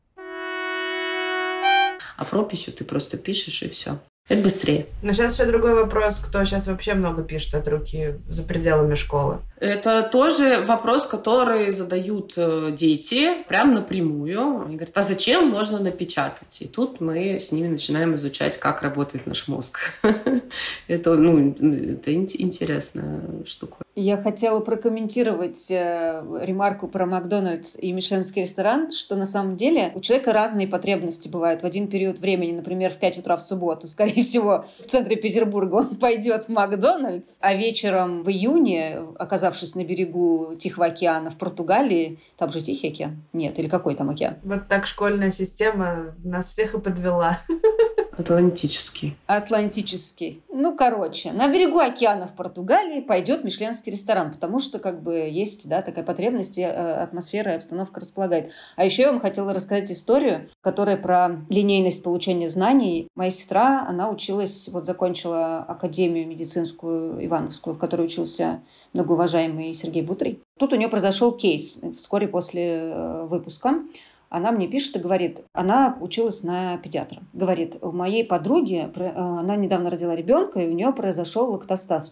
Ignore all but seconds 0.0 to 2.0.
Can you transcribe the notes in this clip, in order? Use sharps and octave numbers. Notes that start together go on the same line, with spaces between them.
E4 F#4
G5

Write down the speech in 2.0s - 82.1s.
а прописью ты просто пишешь и все. Это быстрее. Но сейчас еще другой вопрос, кто сейчас вообще много пишет от руки за пределами школы. Это тоже вопрос, который задают э, дети прям напрямую. Они говорят, а зачем можно напечатать? И тут мы с ними начинаем изучать, как работает наш мозг. Это, ну, это интересная штука. Я хотела прокомментировать э, ремарку про Макдональдс и Мишленский ресторан, что на самом деле у человека разные потребности бывают. В один период времени, например, в 5 утра в субботу, скорее всего, в центре Петербурга он пойдет в Макдональдс, а вечером в июне, оказавшись на берегу Тихого океана в Португалии, там же Тихий океан? Нет, или какой там океан? Вот так школьная система нас всех и подвела. Атлантический. Атлантический. Ну, короче, на берегу океана в Португалии пойдет мишленский ресторан, потому что как бы есть да, такая потребность, и э, атмосфера и обстановка располагает. А еще я вам хотела рассказать историю, которая про линейность получения знаний. Моя сестра, она училась, вот закончила Академию медицинскую Ивановскую, в которой учился многоуважаемый Сергей Бутрый. Тут у нее произошел кейс вскоре после э, выпуска она мне пишет и говорит, она училась на педиатра. Говорит, у моей подруги, э, она недавно родила ребенка, и у нее произошел лактостаз.